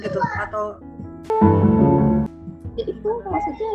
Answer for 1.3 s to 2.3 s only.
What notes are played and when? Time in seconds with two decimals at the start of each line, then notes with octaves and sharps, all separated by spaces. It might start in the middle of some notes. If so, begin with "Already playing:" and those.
Already playing: A4
1.41 G2 E3
1.60 D2
1.79 C#3 F3
1.98 D2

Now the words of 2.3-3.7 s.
Jadi itu maksudnya